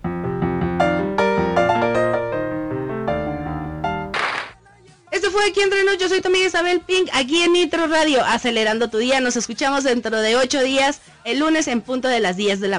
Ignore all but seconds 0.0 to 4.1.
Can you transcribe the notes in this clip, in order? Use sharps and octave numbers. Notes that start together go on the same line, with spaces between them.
F2
C3
F2
F2
D#3 D5 F5
G3
G3 A#4 D5
F2
A#2 D5 F5
F5 A5
A#3
A#4 D5
A#2 C5 D#5
A#2 A#4 D5
D#3 C5 D#5
D#3
C3
A3
D#2 D5 F5
D3
D#2
D#2
G3 F5 A5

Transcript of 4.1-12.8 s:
esto fue aquí entre nos. Yo soy amiga Isabel Pink, aquí en Nitro Radio, acelerando tu día. Nos escuchamos dentro de ocho días, el lunes en punto de las 10 de la